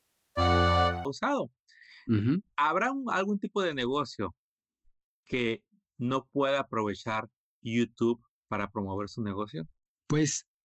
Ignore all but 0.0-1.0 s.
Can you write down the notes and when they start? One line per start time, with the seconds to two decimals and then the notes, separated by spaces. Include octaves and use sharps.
0.37 F2 D5 F#5